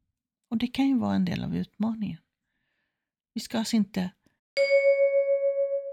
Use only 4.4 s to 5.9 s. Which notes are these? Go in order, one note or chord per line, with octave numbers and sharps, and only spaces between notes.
C#5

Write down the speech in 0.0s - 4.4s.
Och det kan ju vara en del av utmaningen. Vi ska alltså inte